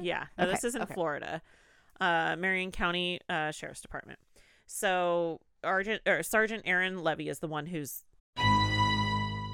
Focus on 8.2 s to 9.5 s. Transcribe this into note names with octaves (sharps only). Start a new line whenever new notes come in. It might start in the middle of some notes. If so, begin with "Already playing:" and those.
G#1 B5